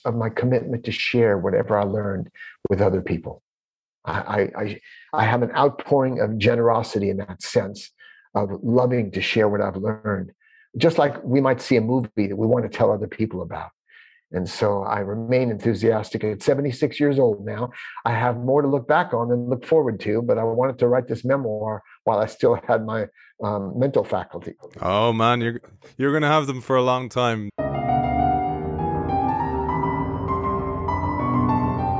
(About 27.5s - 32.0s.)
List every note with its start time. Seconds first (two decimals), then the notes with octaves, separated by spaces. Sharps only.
27.58 C#2 D#5
27.74 B2 F5
27.88 D2 F#5
28.03 D2 F5
28.18 D#2 F#5
28.33 D#2
28.48 D#2
28.64 F1
28.78 E3 G#5
28.94 A1
29.09 C3 G5
29.18 G#5
29.23 C3
29.28 A5
29.38 D#2 A#5
29.53 D#2
29.68 A1 B5
29.83 A1 B5
29.99 F1
30.14 C3
30.28 C2 C6
30.43 C2 C6
30.58 F1
30.74 F1
30.88 G1 B5
31.03 G1 B5
31.19 B2 C#6
31.33 F#1 C6
31.48 E1 A5
31.63 E1
31.78 G5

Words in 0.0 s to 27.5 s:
of my commitment to share whatever I learned with other people. I I, I have an outpouring of generosity in that sense of loving to share what I've learned just like we might see a movie that we want to tell other people about. And so I remain enthusiastic. At 76 years old now, I have more to look back on than look forward to, but I wanted to write this memoir while I still had my um, mental faculty. Oh man, you're you're going to have them for a long time.